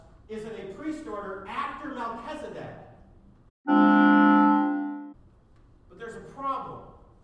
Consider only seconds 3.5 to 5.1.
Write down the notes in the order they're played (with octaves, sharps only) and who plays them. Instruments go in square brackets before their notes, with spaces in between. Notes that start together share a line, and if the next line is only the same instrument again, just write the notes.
[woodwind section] F3 G#3 C4 D4